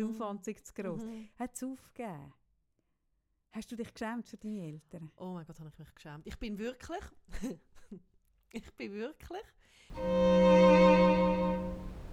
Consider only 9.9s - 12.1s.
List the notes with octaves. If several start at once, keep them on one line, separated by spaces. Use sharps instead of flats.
F#3 D#4 C5